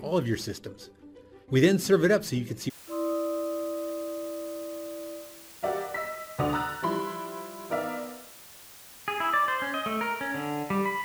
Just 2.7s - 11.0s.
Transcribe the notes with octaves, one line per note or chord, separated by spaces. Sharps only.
E4 D5 C6 D#6
F#4 G4 A#4 D5 E5 F5
D#5 E6 B6
D2 D3 F#4 D5 D#6 F7
A#5 E6 F#6 A6
F3 G3 E4 B5 C6
B3 D#4 A#4 D5 E5 F5
G#4
E4
D5
C5
C#4
D#5
A3
A#4
C#4
D3
G3
B5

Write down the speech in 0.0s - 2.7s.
all of your systems. We then serve it up so you can see